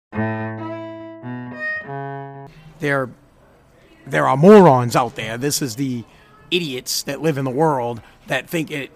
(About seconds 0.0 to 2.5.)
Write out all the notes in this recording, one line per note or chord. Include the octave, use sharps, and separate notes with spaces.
A2
E4
B2
D#5
C#3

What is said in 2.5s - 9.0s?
there, there are morons out there. This is the idiots that live in the world that think it.